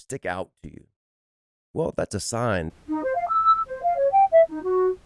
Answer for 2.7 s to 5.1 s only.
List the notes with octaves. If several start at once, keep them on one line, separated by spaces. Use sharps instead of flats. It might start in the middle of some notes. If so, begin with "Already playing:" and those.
D#4
C5
F5
E6
C5
F5
C#5
G5
E5
D#4
F#4